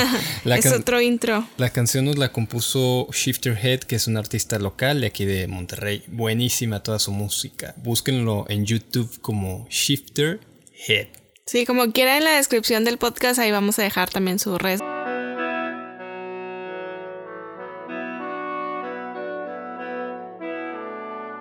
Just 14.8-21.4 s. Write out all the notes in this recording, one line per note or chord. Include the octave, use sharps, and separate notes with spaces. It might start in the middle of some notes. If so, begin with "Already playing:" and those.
Already playing: B2 F#3 D4 F#4
B3 E4
B2 F#3 B3 E4
F#3
A2 E3
A3
F#3 B3
B2 F#3 B3 E4
D4 F#4
B3 E4
A2 F#3 D4 F#4
B3 E4
B3 E4
B2 F#3 B3 E4
A3 D4